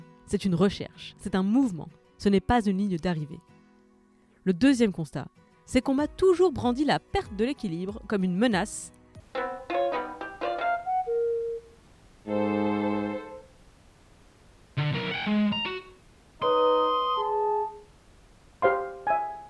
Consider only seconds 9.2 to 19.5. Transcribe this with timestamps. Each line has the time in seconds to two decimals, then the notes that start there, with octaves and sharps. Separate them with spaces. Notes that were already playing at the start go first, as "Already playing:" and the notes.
9.35 B3 C4
9.70 F4 C#5
9.92 G3 G#3 B3 D#4
10.21 G4
10.41 F4 C5 D5
10.58 C3 F5
10.85 F#5
11.06 A#4
12.28 G#2 A4 C5
14.78 D3
14.92 B1 A#4
15.12 F#5 G5
15.27 G#3
15.52 A#5
15.66 F#4
16.42 D#4 B4 C#5 C6 D#6
17.17 G#4 A5
18.62 G4 C5 F5 C6
19.07 E5 G#5